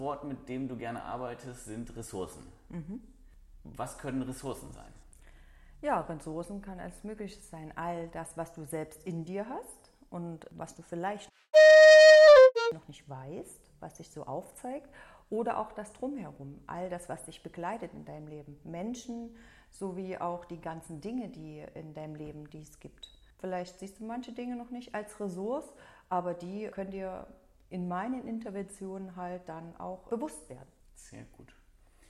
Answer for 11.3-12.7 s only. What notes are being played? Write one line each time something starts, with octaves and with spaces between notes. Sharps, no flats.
D#5
D5
C5
A#4